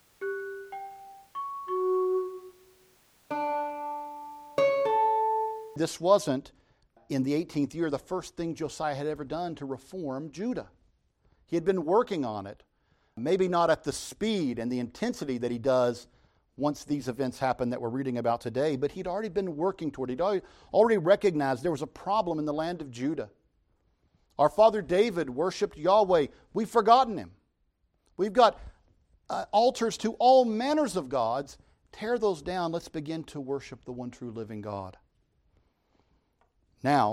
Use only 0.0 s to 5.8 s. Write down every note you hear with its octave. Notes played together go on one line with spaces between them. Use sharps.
G4 F#6
G5
C#6
F#4 C#6
D4
C#5
A4